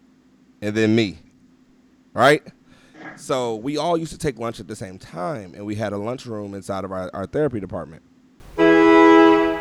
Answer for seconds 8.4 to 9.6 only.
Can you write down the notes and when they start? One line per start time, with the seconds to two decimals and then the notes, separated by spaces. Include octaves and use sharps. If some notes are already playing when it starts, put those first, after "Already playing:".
8.59 E3 E4 G#4